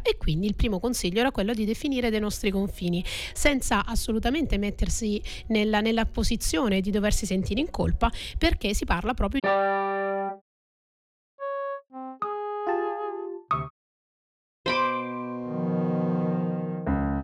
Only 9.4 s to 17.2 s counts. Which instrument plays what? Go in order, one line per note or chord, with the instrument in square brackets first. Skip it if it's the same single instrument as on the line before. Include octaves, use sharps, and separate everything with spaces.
[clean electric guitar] G3 G4 [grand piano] D5
[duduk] C#5
C4
[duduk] G#4 [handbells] D#6
[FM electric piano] F4 G4 A5
[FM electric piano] D2 E5 C#6 [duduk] C3 [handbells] D#6
[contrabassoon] B2 [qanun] C5 B5 D6 [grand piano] C6 D7
[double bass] D#3 F3
[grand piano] C#2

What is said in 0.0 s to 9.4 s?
E quindi il primo consiglio era quello di definire dei nostri confini senza assolutamente mettersi nella, nella posizione di doversi sentire in colpa perché si parla proprio